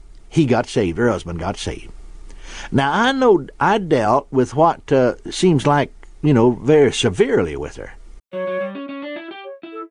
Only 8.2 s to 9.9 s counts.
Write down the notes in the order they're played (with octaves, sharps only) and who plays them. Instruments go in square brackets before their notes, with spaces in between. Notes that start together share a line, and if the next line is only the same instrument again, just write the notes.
[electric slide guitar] F#3 [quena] C#5
[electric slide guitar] F#3
G3
C#4
C#4
D4
E4
G4
[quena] C#5
[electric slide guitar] E4
[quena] A4